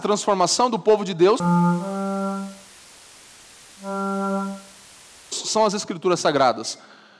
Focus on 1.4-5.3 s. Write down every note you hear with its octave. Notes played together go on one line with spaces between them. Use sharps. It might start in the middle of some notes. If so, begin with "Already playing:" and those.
Already playing: F3
G3
G3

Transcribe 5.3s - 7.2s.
são as Escrituras Sagradas.